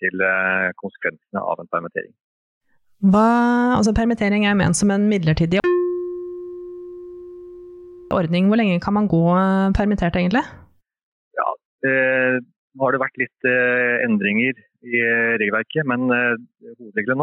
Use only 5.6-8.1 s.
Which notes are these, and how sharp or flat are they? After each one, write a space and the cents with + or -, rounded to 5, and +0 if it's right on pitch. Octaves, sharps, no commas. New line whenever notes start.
F4 +30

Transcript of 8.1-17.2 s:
ordning. Hvor lenge kan man gå eh, permittert egentlig? Ja, eh, har det vært litt eh, endringer i eh, regelverket, men hovedregelen